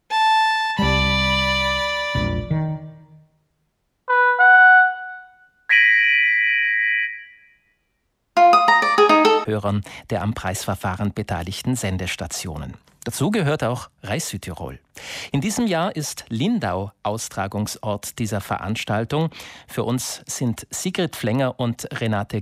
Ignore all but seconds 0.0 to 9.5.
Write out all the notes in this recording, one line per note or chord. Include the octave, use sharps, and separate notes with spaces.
A5
C2 G3 D5 B5
E1 A#1
D#3
B4
F#5
G#6 A#6 B6 D7 D#7 F#7
F4
D#6
A#5
D5
G#4
D#4
A4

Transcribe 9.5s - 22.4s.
Hörern der am Preisverfahren beteiligten Sendestationen. Dazu gehört auch Reis Südtirol. In diesem Jahr ist Lindau Austragungsort dieser Veranstaltung. Für uns sind Sigrid Flenger und Renate